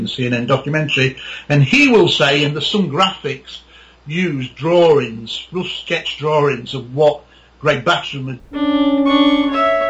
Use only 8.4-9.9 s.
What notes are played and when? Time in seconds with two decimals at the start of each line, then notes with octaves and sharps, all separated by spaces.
8.54 C#4 D4
9.07 D4 C#6
9.50 C#5 E5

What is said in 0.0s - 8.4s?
the CNN documentary. And he will say, and there's some graphics used, drawings, rough sketch drawings of what Greg Battram had